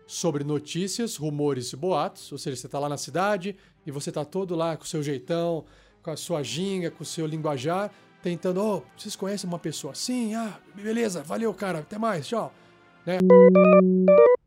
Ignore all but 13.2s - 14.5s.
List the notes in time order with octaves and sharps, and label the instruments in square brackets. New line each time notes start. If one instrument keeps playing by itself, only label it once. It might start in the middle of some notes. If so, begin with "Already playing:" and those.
Already playing: [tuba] F#3
[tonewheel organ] B4
D5
D#5
D5
D5
A#4
B4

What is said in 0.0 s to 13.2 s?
sobre notícias, rumores e boatos, ou seja, você está lá na cidade e você está todo lá com o seu jeitão, com a sua ginga, com o seu linguajar, tentando, oh, vocês conhecem uma pessoa assim? Ah, beleza, valeu, cara, até mais, tchau né,